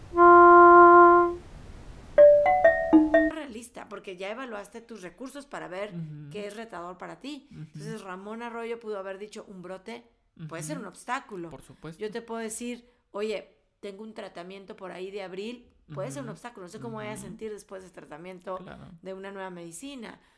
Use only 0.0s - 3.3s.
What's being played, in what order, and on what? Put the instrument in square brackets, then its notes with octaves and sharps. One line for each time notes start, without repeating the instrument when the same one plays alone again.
[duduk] F4
[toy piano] D5
F#5
E5
D#4
E5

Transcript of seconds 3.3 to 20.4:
realista, porque ya evaluaste tus recursos para ver qué es retador para ti. Entonces Ramón Arroyo pudo haber dicho un brote puede ser un obstáculo. Por supuesto. Yo te puedo decir, oye, tengo un tratamiento por ahí de abril, puede ser un obstáculo. No sé cómo voy a sentir después de tratamiento de una nueva medicina.